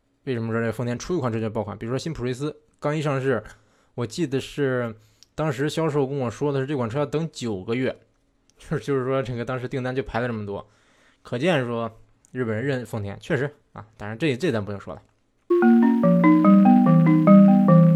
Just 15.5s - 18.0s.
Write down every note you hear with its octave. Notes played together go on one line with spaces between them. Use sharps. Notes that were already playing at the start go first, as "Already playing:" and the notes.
Already playing: F4
A#3
C#4
F3
D#4
G3
B3
E3
D#4
G3
B3
E3